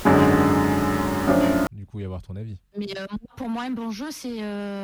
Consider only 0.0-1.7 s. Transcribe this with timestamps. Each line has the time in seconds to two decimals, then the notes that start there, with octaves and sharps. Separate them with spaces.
0.05 G#1 F#2 D3 G#3 D4
1.27 F#2 F3 A3 D4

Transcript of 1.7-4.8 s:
Du coup, y avoir ton avis. Mais pour moi, un bon jeu, c'est